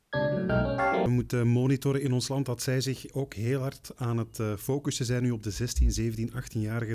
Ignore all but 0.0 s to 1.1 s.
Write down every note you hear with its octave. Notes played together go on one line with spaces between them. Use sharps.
C#2 C3 D4 G#6
A2 F#3
B1 G#2 A3 D#4 G5 F6
C#4
G4 C#5 F5 A5
E3 F#3 G3 A3 A#3 C4